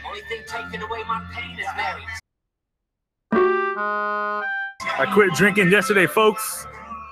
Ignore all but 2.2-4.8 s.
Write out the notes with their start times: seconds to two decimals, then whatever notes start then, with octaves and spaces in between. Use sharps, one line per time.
3.32 A3 F#4 G4
3.77 G#3
4.41 G5